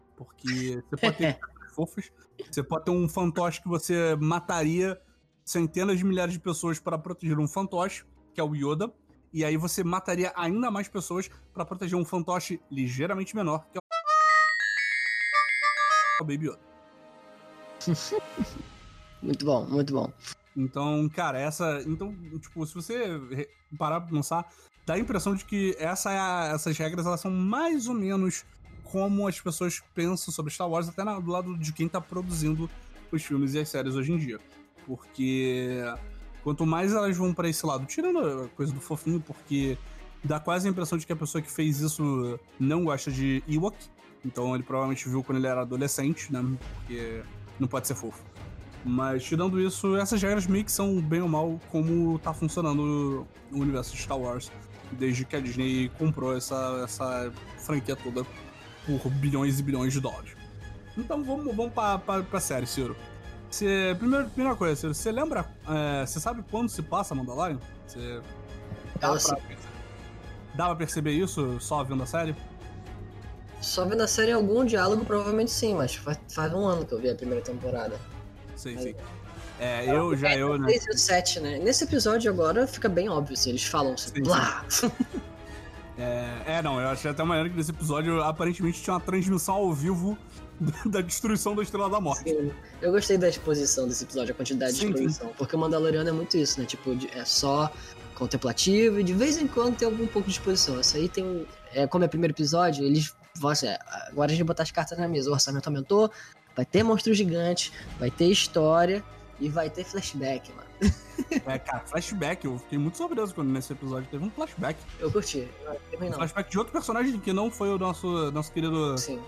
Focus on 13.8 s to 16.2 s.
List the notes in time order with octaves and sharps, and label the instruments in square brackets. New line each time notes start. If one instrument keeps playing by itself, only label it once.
[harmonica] E5
D#5
[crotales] A#6
B6
A#6
B6
G#6
A6
B6 C#7
C7
B6
C7
[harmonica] D5 [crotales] B6 C#7
[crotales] C7
[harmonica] D5 [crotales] B6
[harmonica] D5 [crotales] G#6
[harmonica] D#5 [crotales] G#6
[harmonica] D5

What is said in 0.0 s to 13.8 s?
Porque você pode ter fofos, você pode ter um fantoche que você mataria centenas de milhares de pessoas para proteger um fantoche, que é o Yoda. E aí você mataria ainda mais pessoas para proteger um fantoche ligeiramente menor, que é